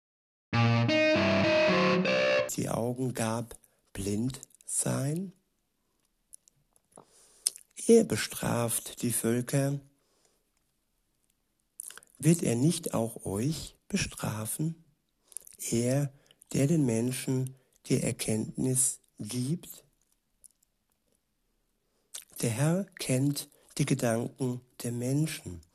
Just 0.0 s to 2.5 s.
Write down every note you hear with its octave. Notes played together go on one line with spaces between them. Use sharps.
A#2
D#4
G2 E4
E4 D#5
F#3 C5
C5 D5